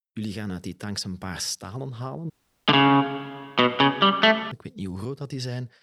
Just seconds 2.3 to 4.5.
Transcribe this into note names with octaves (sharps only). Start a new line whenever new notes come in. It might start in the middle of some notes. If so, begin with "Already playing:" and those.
D3
C#3
B2
C#3
G3
A3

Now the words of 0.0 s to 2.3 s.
Jullie gaan uit die tanks een paar stalen halen.